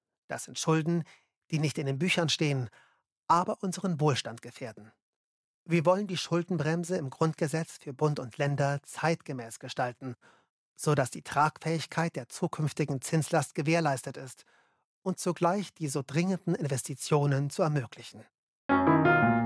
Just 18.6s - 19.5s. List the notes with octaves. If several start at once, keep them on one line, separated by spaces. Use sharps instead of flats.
F#2 C#4
D#3 E4
B1 F4
A#2